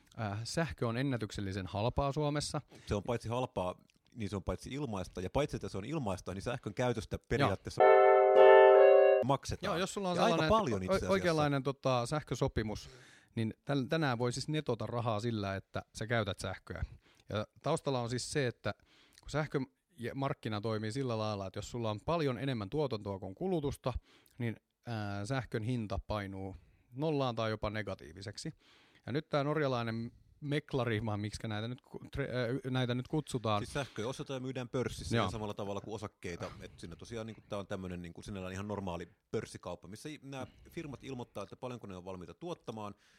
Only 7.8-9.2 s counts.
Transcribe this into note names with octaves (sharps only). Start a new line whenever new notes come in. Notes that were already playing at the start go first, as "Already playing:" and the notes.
Already playing: G4 A4 C5 D#5 F#5
G4 A4 C5 D#5 F#5
C#5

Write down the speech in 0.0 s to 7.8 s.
ää, sähkö on ennätyksellisen halpaa Suomessa. Se on paitsi halpaa niin se on paitsi ilmaista, ja paitsi että se on ilmaista, niin sähkön käytöstä periaatteessa